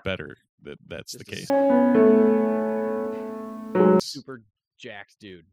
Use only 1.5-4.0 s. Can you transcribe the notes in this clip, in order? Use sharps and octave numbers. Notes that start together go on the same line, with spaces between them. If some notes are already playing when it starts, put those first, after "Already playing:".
Already playing: C#4
B3
A3
F#3
G#3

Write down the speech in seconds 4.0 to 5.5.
super jacked dude.